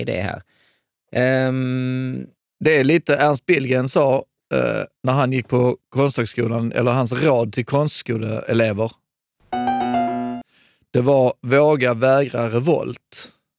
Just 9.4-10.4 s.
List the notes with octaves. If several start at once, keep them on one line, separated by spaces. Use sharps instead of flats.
B2 F#5
G5
B2 F#5
F5
B2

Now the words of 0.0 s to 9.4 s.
det här. Ehm, Det är lite Ernst Billgren sa eh, när han gick på Konsthögskolan, eller hans råd till konstskoleelever.